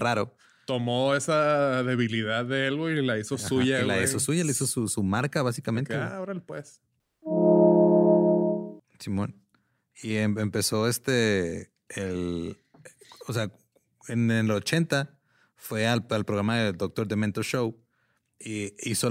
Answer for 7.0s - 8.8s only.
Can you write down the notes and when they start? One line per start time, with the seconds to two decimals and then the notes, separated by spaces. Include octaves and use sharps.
7.24 F3 G#3 D#4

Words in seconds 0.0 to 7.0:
raro. Tomó esa debilidad de él, güey, y la hizo suya. Y la hizo suya, le hizo su, su marca, básicamente. Ah, ahora pues.